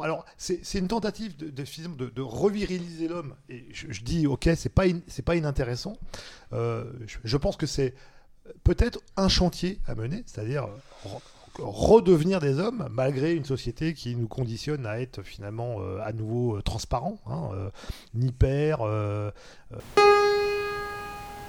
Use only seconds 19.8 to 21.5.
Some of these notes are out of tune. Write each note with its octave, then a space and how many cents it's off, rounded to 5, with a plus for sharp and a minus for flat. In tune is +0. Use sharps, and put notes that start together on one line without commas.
G#4 -25